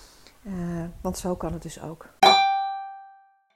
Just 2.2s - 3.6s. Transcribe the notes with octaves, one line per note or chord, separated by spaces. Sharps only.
G5 D6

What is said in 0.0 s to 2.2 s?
Uh, want zo kan het dus ook.